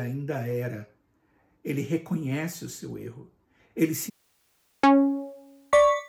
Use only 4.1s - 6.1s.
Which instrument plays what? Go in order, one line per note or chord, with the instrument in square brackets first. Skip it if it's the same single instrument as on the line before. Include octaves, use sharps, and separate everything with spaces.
[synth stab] C#4
[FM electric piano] D5 C#6 B6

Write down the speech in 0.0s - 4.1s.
ainda era, ele reconhece o seu erro. Ele se